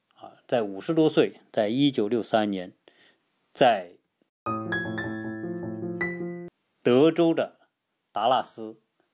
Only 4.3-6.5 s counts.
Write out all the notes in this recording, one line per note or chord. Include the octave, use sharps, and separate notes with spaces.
A2 D#6
F3
G#6
A2
A6
A2
A2
F3
A2
F3
F3 B6
F3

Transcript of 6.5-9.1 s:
德州的达拉斯，